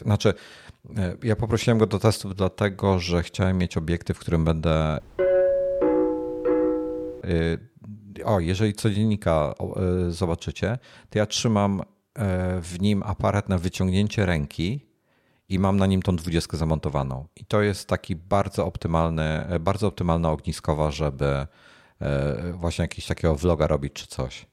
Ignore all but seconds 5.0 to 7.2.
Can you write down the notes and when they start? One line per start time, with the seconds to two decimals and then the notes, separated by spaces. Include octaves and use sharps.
5.19 F#4 C#5
5.81 D#4 F#4 B4
6.45 D#4 F#4 B4